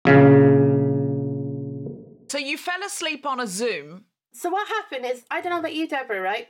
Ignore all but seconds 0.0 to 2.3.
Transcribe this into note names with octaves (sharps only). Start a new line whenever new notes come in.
A#1 C#3